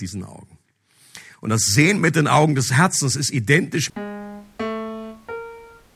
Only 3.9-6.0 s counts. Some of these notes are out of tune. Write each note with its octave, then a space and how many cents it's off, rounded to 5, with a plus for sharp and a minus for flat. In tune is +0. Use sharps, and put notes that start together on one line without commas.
G#3 -25
A3 +5
A#4 -20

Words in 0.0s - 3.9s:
diesen Augen. Und das Sehen mit den Augen des Herzens ist identisch